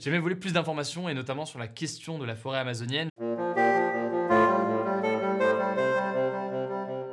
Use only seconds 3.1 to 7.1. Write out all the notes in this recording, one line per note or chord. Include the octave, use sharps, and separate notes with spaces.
A#2
F3
A#2 G4
F3
A#2
F3
A2 F4
G3
A2
G3
A2 A4
G3
A2 C5
G3
C3 C5
G3
C3
G3
C3
G3
C3